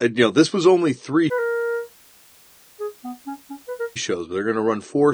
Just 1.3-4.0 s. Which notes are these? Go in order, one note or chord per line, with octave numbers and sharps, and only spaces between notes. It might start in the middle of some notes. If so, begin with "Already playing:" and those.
B4
A#4
G#4
B3
C#4
C#4
B4
A#4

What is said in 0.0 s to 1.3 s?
uh, You know, this was only three